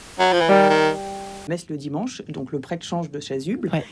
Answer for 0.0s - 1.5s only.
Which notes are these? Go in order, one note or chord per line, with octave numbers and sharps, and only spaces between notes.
F#3
F3
E3
D#3 G3
D#3